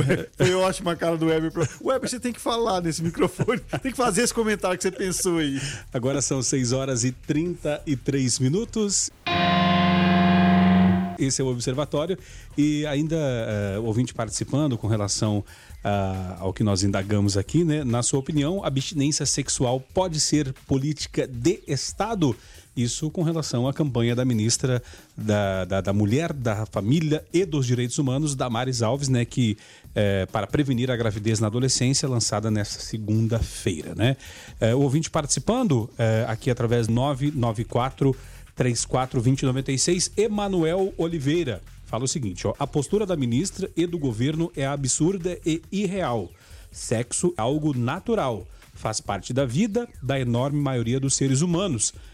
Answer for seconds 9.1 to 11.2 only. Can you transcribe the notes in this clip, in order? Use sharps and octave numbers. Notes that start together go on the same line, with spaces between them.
F#2 F4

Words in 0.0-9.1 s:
Foi ótima a cara do Weber. Weber, você tem que falar nesse microfone. Tem que fazer esse comentário que você pensou aí. Agora são 6 horas e 33 minutos.